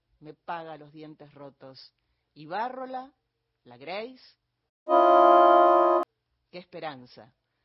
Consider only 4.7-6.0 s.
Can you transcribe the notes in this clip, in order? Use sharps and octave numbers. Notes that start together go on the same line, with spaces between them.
C#4 E4 F4 D#5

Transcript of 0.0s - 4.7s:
me paga los dientes rotos? ¿Ibárrola? ¿La Grace?